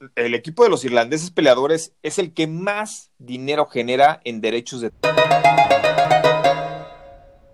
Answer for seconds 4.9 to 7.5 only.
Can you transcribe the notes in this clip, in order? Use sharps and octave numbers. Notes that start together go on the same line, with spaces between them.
D#3 B4 D#5
B4 D#5
D#3
C#5 F5
D#3 F5 G#5
F5 G#5
G#2
C#5 F5
D#3 B4 D#5
C#5 F5
D#3
D#5 F#5
D#3 B4 D#5
D#3 C#5 F5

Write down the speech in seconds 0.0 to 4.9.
el equipo de los irlandeses peleadores es el que más dinero genera en derechos de